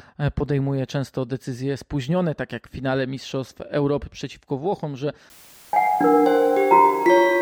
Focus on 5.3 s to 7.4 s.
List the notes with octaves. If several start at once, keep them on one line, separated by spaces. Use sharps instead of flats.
F#5 G#5
D4 A#4
C5 G5
G4
F#4 A#5
F4 C#5 B6